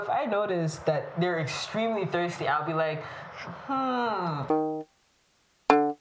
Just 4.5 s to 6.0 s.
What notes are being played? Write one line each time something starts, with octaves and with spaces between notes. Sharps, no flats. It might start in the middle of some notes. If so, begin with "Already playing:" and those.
Already playing: D#3
D3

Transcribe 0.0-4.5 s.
if I notice that they're extremely thirsty, I'll be like, hmm,